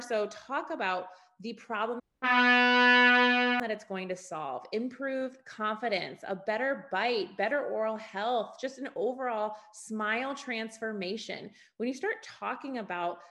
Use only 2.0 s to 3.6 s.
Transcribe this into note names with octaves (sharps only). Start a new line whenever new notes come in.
B3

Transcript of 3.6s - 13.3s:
that it's going to solve, improved confidence, a better bite, better oral health, just an overall smile transformation. When you start talking about